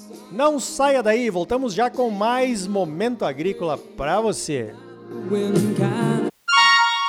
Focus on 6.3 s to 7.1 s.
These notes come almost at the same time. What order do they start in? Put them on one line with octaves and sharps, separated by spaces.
F6 C#6 A#5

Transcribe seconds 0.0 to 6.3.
Não saia daí, voltamos já com mais momento agrícola para você. when